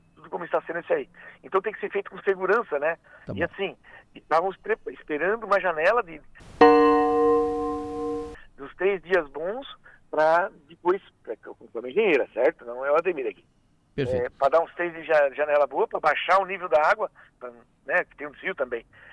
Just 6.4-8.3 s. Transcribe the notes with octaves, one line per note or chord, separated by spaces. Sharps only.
D4 A#4 F#5 C6